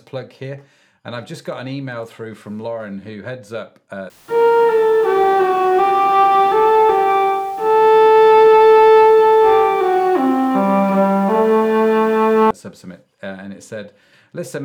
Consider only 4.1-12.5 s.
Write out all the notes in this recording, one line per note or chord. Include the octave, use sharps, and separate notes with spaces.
A#4
A4
G4
F#4
G4
A4
G4
A4
G4
F#4
C4
G3
G3
A3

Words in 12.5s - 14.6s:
SubSummit, uh, and it said, "Listen,